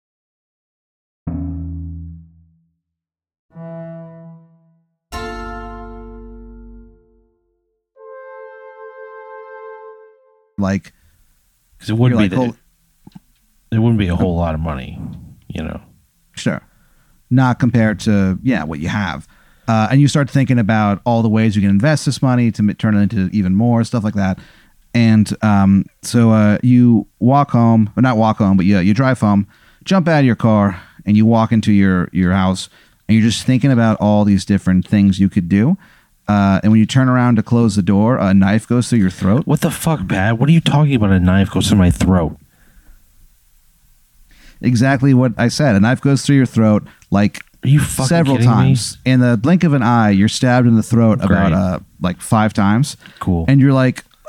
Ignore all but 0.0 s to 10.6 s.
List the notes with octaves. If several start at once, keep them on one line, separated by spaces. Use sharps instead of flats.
E2 E3 B3 C#4
E3
G1 D#2 F4 A4 F5
A4 C5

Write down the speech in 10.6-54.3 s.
like, because it wouldn't be like, the, "Oh, it wouldn't be a whole lot of money. You know. Sure. Not compared to, yeah, what you have. Uh, and you start thinking about all the ways you can invest this money to turn it into even more, stuff like that. And um, so uh, you walk home, or not walk home, but you, you drive home, jump out of your car, and you walk into your, your house, and you're just thinking about all these different things you could do. Uh, and when you turn around to close the door, a knife goes through your throat. What the fuck, Pat? What are you talking about? A knife goes through my throat. Exactly what I said. A knife goes through your throat like Are you fucking several kidding times. In the blink of an eye, you're stabbed in the throat about Great. uh, like five times. Cool. and you're like,